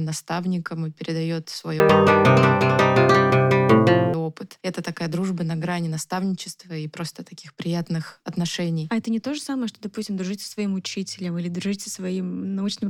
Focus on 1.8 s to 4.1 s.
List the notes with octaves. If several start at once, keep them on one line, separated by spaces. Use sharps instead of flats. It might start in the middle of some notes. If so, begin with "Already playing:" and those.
Already playing: D#3 G3 G4
G2 D#4
D#3 G3 D4
C3 D#4
C4
G3 D4
C3 C4
D4
G3 D#4
C3 F4
G4
G3
C3
G3
A2
F3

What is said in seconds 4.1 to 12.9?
опыт. Это такая дружба на грани наставничества и просто таких приятных отношений. А это не то же самое, что, допустим, дружить со своим учителем или дружить со своим научным